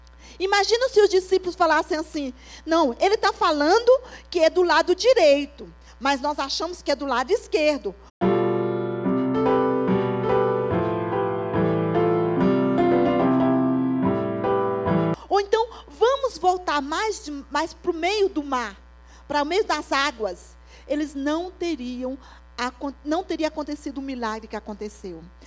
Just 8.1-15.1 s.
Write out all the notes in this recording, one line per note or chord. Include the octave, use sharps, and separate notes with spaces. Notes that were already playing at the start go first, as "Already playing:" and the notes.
B2 G3 F4 A4
C3 G3
A4
G4 B4
B2 G3
A4
G4 B4
A2 F3
G4 B4
A2 E3 G3
F4 A4
C3 G3
D4 F4
B3 D4
D4 F4
C3 F3 E4 G4
E4 G4
A2 G3
G4 B4
A2 E3 G3